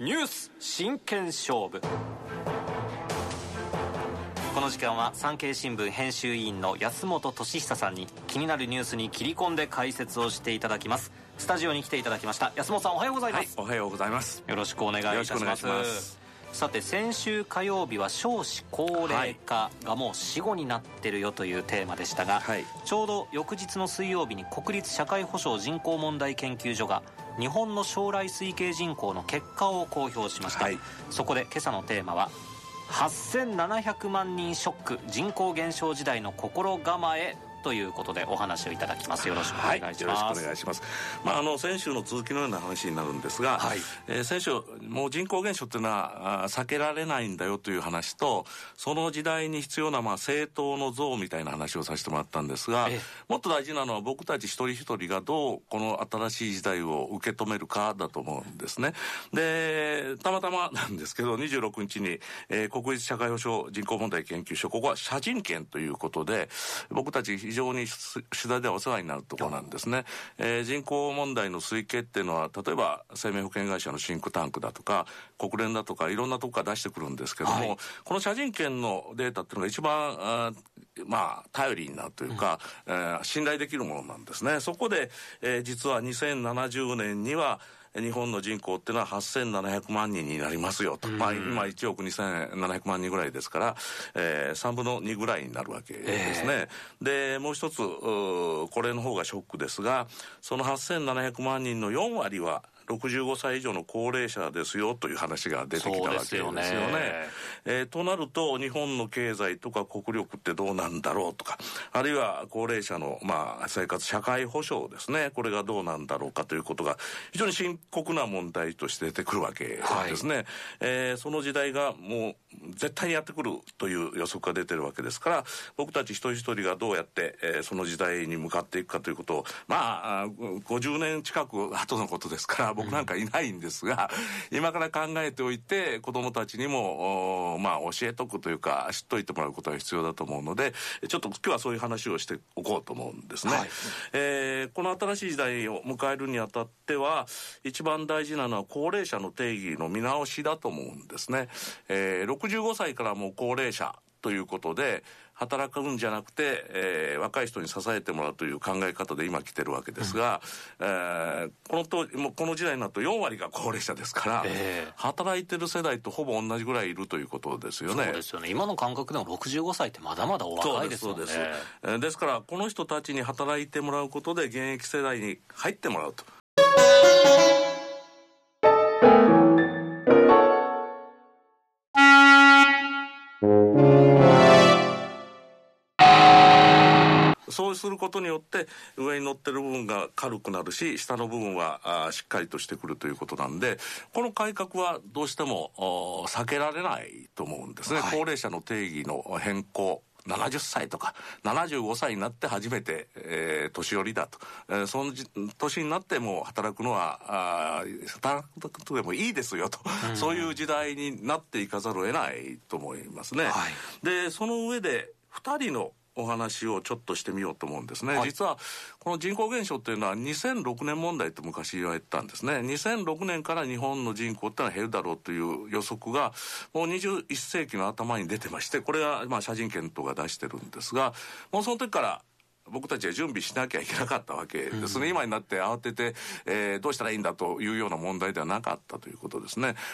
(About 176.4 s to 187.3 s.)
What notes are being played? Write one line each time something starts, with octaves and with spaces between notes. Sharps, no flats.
C#5
B3
F4
C#4
E4
A4 D#5 A5
A3 B3 A4 A#4 G5 G#5
E3 F#3
A6
B3 C#4 D#4 F4 A#4
A4 C#5 F#5 A5 C#6
C#4
G#2
C#3 D4 F4
G#2 C3 F3 F#4 D5 E5
D#3 F#3 G#3 F#5